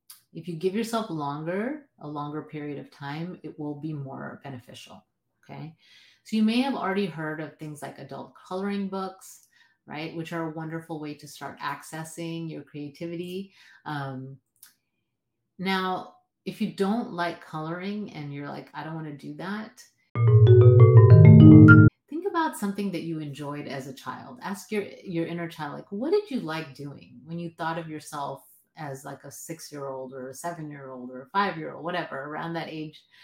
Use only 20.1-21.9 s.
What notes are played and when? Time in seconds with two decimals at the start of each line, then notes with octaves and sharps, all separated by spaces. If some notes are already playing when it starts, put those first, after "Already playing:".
20.15 A#2
20.28 G#2
20.47 F#4
20.61 B2
20.80 A2
20.97 G2
21.10 D#3
21.25 A3
21.40 D#4
21.52 A2
21.68 F6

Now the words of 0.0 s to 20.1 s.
If you give yourself longer, a longer period of time, it will be more beneficial, okay? So you may have already heard of things like adult coloring books, right? Which are a wonderful way to start accessing your creativity. Um, now, if you don't like coloring and you're like, I don't want to do that,